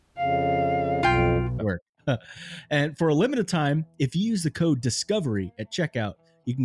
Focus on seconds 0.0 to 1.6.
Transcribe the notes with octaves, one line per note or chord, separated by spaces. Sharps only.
F2 C#3 F5
B1 F2 F4 G5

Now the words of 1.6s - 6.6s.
at work. and for a limited time, if you use the code DISCOVERY at checkout, you can